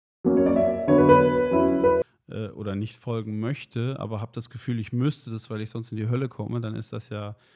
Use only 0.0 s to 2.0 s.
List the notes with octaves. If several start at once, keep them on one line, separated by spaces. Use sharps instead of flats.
F#3 A#3 C#4
C#5
D5
E5
D3 F#3 B3 C#5
B4
B4
F#3 C#4 E4
B4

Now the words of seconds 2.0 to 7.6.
äh, oder nicht folgen möchte, aber habe das Gefühl, ich müsste das, weil ich sonst in die Hölle komme, dann ist das ja,